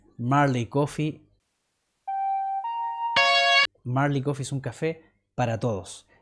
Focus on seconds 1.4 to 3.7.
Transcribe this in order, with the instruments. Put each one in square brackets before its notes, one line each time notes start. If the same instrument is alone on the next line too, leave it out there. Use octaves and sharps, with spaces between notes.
[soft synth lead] G5
A#5
[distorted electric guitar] C#5 [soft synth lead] F5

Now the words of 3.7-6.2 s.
Marley Coffee es un café para todos.